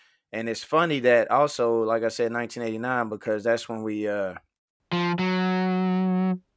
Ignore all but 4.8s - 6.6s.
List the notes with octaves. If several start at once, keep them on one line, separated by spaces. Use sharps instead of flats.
F3
F#3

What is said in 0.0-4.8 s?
And it's funny that also, like I said, 1989, because that's when we uh,